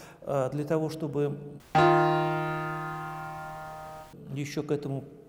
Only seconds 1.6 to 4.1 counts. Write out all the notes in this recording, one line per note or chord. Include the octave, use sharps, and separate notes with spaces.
D#3 F4